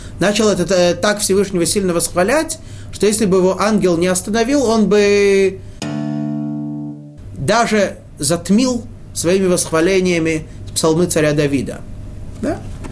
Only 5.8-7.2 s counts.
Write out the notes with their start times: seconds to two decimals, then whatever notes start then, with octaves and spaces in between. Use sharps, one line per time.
5.82 D2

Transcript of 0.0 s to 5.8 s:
начал это так Всевышнего сильно восхвалять, что если бы его ангел не остановил, он бы